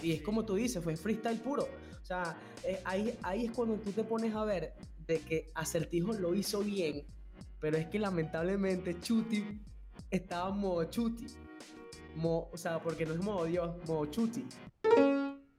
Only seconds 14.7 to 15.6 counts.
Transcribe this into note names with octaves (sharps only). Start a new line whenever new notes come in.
A4
A#4
C#4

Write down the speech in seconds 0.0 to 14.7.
Y es como tú dices, fue freestyle puro. O sea, eh, ahí, ahí es cuando tú te pones a ver de que Acertijo lo hizo bien, pero es que lamentablemente Chuti estaba modo Chuti. o sea, porque no es modo Dios, modo Chuti.